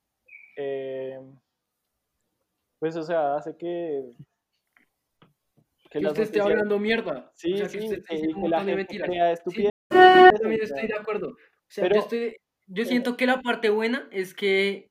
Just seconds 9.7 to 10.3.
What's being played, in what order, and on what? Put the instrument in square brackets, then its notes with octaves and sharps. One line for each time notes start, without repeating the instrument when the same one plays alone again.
[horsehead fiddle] F#4